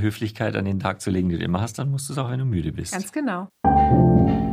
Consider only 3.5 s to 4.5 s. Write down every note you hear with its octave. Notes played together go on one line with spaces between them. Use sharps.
D2 G5
C3 F3 A3 D4
A1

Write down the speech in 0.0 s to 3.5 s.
Höflichkeit an den Tag zu legen, die du immer hast, dann musst du es auch, wenn du müde bist. Ganz genau.